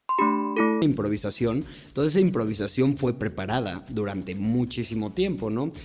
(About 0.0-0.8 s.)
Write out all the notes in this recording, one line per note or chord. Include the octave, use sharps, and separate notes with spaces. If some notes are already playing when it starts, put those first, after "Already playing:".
C6
A3 D4 G4 B5
A3 E4 A4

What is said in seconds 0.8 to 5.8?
improvisación, toda esa improvisación fue preparada durante muchísimo tiempo, ¿no?